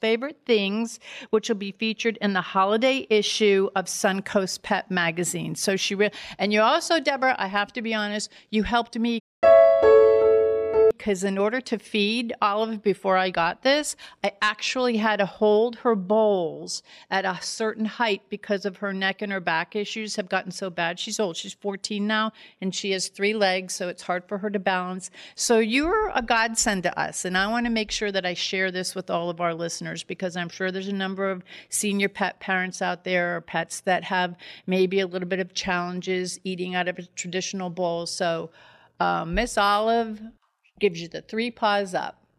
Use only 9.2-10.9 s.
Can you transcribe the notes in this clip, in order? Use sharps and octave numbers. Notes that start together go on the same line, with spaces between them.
C#5 E5
A4 C#5
A4
A4